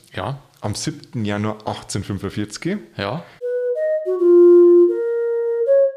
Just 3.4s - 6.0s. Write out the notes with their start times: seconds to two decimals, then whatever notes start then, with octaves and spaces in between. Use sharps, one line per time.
3.42 B4
3.75 D#5
4.06 F#4
4.19 F4
4.88 A#4
5.66 C#5